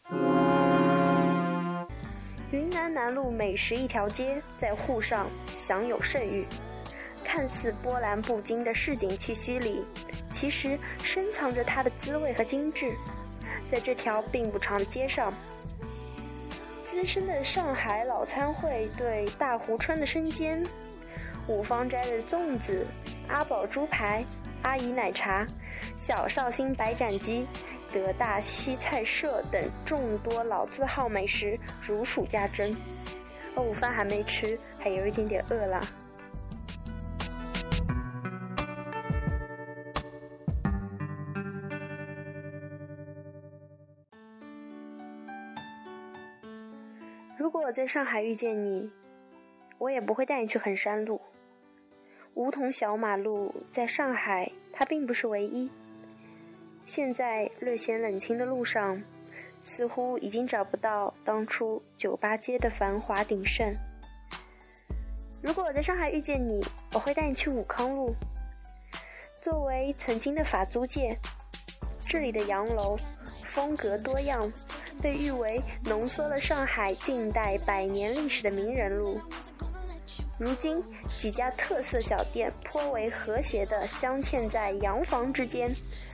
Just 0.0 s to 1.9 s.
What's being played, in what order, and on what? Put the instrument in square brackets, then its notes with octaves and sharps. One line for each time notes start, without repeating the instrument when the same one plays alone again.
[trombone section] C#3 [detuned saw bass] F3 [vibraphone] C4 D#4 F#4 [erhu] F4